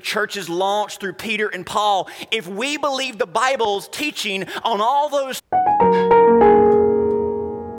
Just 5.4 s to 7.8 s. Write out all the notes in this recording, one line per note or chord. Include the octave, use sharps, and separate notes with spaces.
F#5
G#5
F#3 A#4 A#5
A#4 A#5
A#3
G#4 G#5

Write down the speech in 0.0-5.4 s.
church's launch through Peter and Paul, if we believe the Bible's teaching on all those